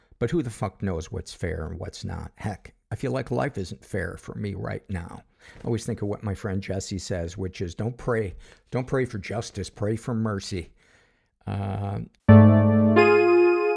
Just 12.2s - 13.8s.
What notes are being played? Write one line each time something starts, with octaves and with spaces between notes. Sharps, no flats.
G#2 A3 D5
F4 G#4 D#7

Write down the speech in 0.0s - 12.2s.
But who the fuck knows what's fair and what's not? Heck, I feel like life isn't fair for me right now. I always think of what my friend Jesse says, which is don't pray, don't pray for justice, pray for mercy. Uh,